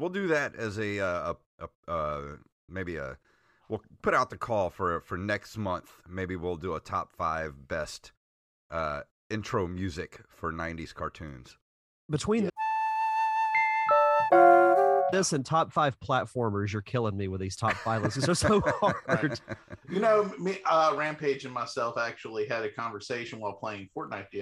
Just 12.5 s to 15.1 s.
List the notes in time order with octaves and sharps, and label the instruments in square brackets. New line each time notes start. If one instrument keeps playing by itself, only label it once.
[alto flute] A5
[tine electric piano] C7
D5 E6
[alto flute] F4 [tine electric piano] C#5 F5 F#5
[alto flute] G4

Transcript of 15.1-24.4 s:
this and top five platformers, you're killing me with these top five lists. These are so hard. You know, me, uh, Rampage and myself actually had a conversation while playing Fortnite the